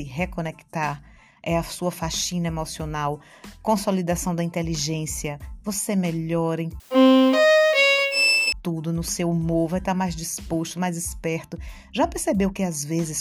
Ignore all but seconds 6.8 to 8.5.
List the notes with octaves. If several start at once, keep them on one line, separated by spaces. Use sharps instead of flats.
C4
D#5
C#5
E7